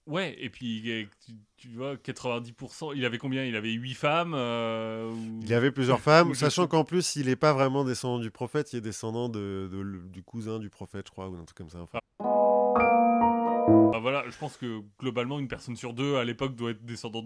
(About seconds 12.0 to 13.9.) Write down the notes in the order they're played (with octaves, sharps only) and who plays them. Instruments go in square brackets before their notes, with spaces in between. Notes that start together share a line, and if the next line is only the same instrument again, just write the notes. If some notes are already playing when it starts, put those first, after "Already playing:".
[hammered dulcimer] G#3 B3
[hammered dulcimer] A#3 [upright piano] D#6 D7
[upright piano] A#5
[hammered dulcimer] B4 D#5
[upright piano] A2